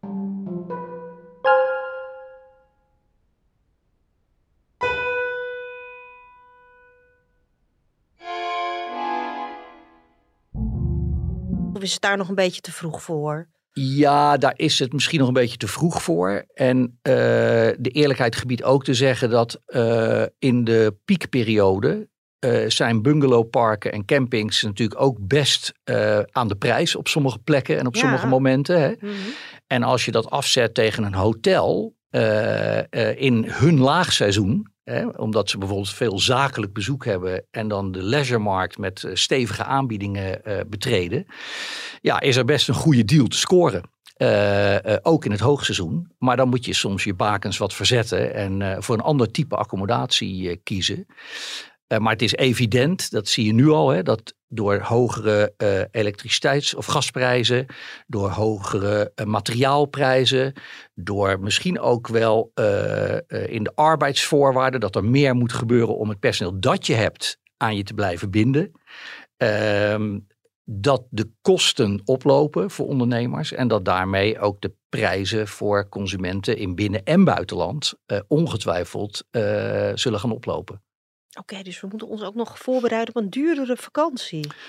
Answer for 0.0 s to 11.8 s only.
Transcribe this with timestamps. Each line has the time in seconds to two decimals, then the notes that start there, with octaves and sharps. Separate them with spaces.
0.03 G3
0.46 F3
0.70 B4
1.45 C5 G#5 F6
4.81 B4 B5
8.22 F4 A4 C#5 F#5 G#6 D7
8.88 B3 D4 E4 F4 G#4 B4
10.54 A#1 B2 A3
10.72 D2 G#2 B2 F3
11.12 B1 E2
11.30 F#3
11.53 F3 G#3 A#3